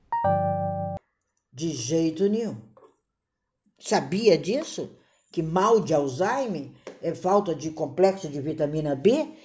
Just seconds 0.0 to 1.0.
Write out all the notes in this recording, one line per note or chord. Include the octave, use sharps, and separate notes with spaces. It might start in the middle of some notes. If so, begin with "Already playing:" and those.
A#5
G2 D3 F3 D5 G5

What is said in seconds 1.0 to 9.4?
De jeito nenhum. Sabia disso? Que mal de Alzheimer é falta de complexo de vitamina B,